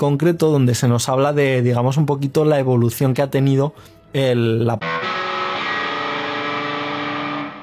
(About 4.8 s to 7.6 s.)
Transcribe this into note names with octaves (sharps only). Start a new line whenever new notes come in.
E2
F#3 G#3
D3 G#3